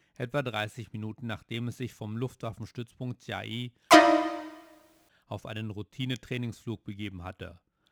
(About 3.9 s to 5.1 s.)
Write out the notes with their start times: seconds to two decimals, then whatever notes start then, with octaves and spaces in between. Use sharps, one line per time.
3.91 D#4 E4 D5 D#5 F5 B5